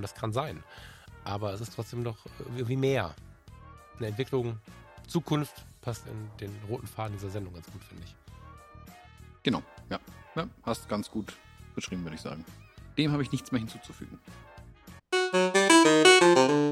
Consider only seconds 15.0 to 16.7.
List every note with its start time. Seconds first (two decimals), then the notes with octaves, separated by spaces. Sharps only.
15.13 F#4
15.33 F#3
15.55 G3
15.69 E4
15.85 D#3
16.05 F#4
16.21 F3
16.36 C3
16.49 D3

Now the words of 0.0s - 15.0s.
Das kann sein. Aber es ist trotzdem noch irgendwie mehr. Eine Entwicklung, Zukunft passt in den roten Faden dieser Sendung ganz gut, finde ich. Genau, ja. ja. Hast ganz gut beschrieben, würde ich sagen. Dem habe ich nichts mehr hinzuzufügen.